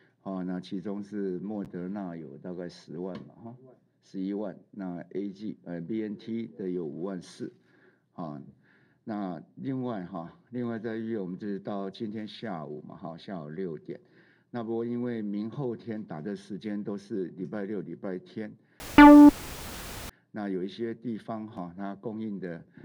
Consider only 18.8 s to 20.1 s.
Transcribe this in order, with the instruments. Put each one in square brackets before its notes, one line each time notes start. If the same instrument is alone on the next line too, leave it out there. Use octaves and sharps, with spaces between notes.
[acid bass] D4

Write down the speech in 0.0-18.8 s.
哈，那其中是莫德纳有大概十万嘛哈，十一万，那 A G 呃 B N T 的有五万四，啊，那另外哈，另外在预约我们就是到今天下午嘛哈，下午六点，那不过因为明后天打的时间都是礼拜六礼拜天。